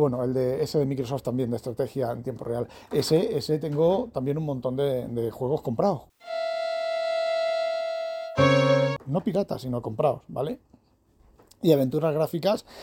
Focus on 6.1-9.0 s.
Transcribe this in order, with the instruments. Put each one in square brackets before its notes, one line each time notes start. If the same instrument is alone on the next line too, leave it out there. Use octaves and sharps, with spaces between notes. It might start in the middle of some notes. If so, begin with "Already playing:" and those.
[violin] E5 F5
[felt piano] C#3 [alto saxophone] C4 [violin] A#4 [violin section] C#5